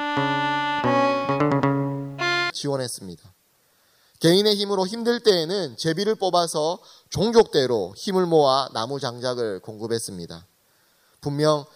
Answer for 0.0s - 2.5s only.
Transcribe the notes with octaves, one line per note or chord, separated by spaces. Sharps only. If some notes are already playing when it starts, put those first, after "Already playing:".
Already playing: D4
C#3
B2 C#4
C#3
D3
C#3
C#3
F4